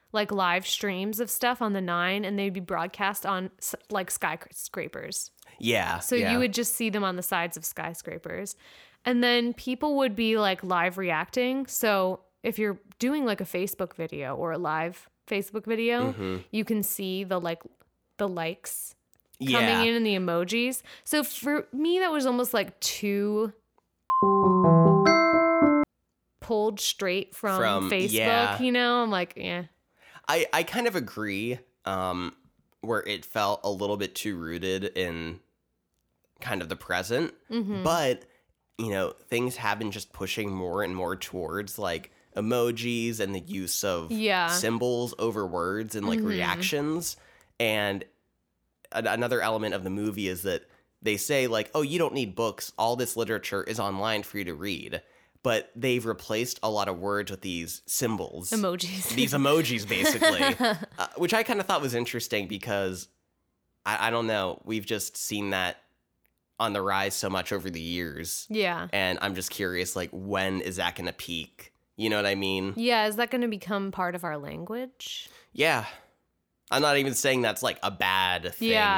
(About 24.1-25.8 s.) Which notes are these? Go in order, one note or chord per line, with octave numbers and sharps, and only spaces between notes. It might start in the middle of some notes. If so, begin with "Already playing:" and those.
Already playing: C6
G3
F#3
E3
G3
E4 E6 G6 C7
E4
D4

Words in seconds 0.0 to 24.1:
like live streams of stuff on the 9 and they'd be broadcast on like skyscrapers. yeah. So yeah. you would just see them on the sides of skyscrapers. And then people would be like live reacting. So if you're doing like a Facebook video or a live Facebook video, Mm-hmm. you can see the like the likes yeah. coming in and the emojis. So for me that was almost like too